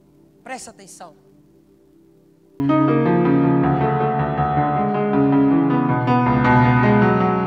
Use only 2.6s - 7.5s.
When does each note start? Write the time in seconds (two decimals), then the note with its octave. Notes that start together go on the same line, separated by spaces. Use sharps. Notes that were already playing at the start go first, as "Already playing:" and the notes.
Already playing: C#3
2.69 D#4
2.88 A#3
3.06 F3
3.25 C#3
3.44 F3
3.63 D2
3.81 A3
4.00 A3
4.19 D2
4.37 D2
4.56 D3
4.76 G#3
4.94 G#3
5.13 C#3
5.32 C#3
5.51 E3
5.70 B3
5.89 B2
6.07 B3
6.26 C#2
6.44 B2
6.64 B3
6.83 G#3
7.02 F#3
7.20 F#3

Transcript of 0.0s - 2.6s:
Presta atenção.